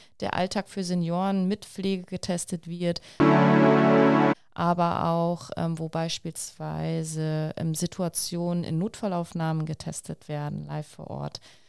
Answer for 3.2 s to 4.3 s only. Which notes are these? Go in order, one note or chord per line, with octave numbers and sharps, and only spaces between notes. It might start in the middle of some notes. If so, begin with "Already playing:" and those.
Already playing: D3 F#3 A3 C#4 E4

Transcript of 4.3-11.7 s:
aber auch ähm, wo beispielsweise ähm, Situationen in Notfallaufnahmen getestet werden, live vor Ort.